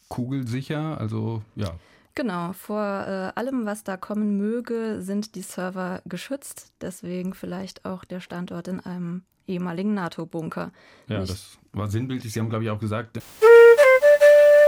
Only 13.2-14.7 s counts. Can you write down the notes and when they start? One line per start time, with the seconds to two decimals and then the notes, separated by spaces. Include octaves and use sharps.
13.42 A4
13.47 A#4
13.77 D5
13.83 C5
14.02 D5
14.20 D5